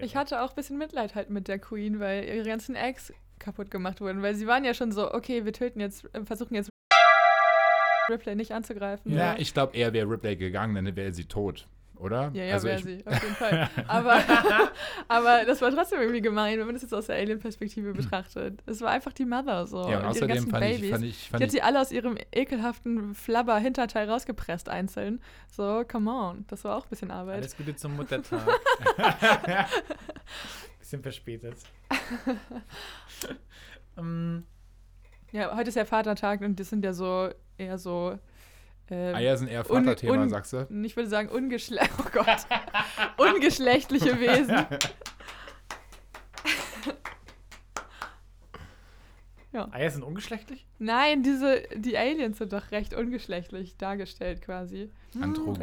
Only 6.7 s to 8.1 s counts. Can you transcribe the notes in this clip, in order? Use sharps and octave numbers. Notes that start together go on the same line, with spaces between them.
E5 F5 G5 D6 G#6 B6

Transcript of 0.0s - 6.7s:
ich hatte auch ein bisschen Mitleid halt mit der Queen, weil ihre ganzen Eggs kaputt gemacht wurden, weil sie waren ja schon so, okay, wir töten jetzt, äh, versuchen jetzt